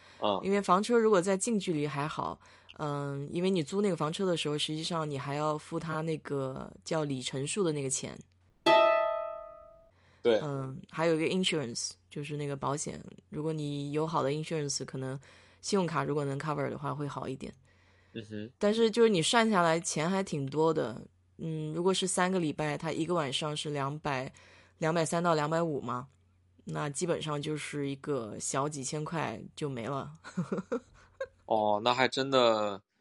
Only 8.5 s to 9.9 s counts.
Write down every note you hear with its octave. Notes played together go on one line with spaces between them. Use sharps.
D#5 E5 A5